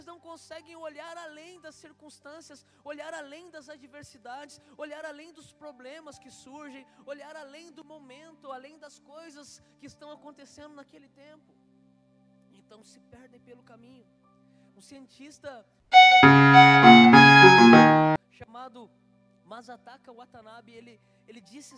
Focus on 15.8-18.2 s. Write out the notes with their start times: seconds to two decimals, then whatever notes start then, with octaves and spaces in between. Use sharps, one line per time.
15.93 F#5
16.23 C#3
16.53 F#5
16.83 A#2 F#5
17.13 C#3 G#5
17.42 F#3
17.58 A#2
17.73 D#3